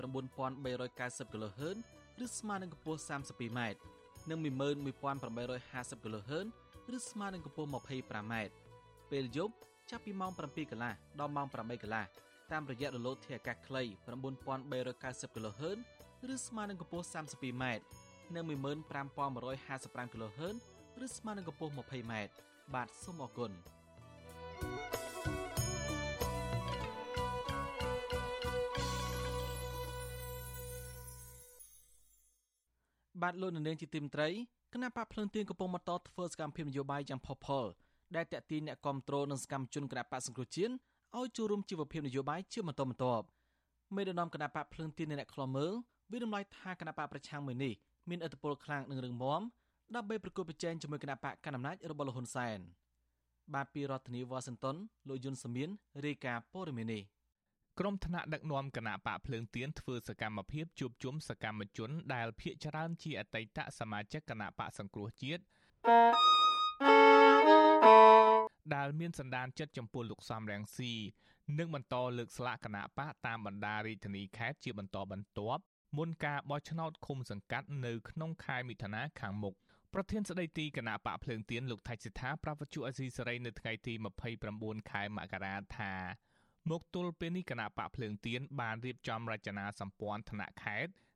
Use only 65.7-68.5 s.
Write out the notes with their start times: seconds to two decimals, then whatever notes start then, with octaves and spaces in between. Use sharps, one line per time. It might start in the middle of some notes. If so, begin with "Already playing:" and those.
65.85 A#3
66.15 D#6
66.82 C#4 A4
67.45 D#4 G#4
67.82 A3 B5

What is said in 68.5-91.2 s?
ដែលមានសន្តានចិត្តចំពោះលោកសំរងស៊ីនិងបន្តលើកស្លាកគណៈបកតាមបណ្ដារាជធានីខេត្តជាបន្តបន្ទាប់មុនការបោះឆ្នោតឃុំសង្កាត់នៅក្នុងខែមិថុនាខាងមុខប្រធានស្ដីទីគណៈបកភ្លើងទៀនលោកថៃសិដ្ឋាប្រាប់វិទ្យុអេស៊ីសេរីនៅថ្ងៃទី 29ខែមករាថា មកទល់ពេលនេះគណៈបកភ្លើងទៀនបានរៀបចំរចនាសម្ព័ន្ធថ្នាក់ខេត្ត